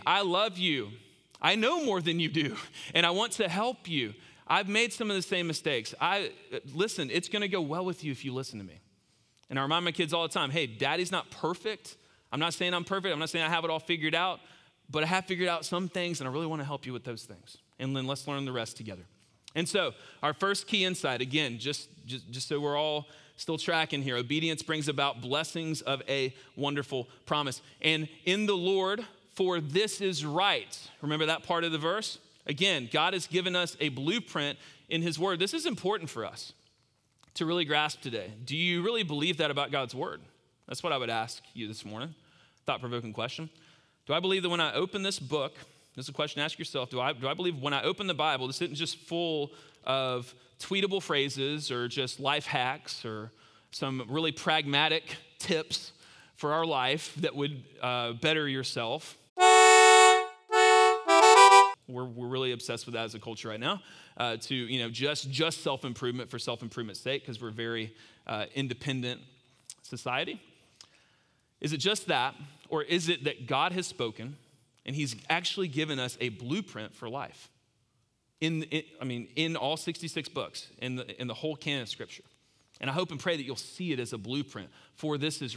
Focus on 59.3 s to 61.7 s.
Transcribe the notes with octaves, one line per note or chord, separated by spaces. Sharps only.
F#4 A4
F#4 A4
E4 G4
F#4 A4
G4 B4
G4 B4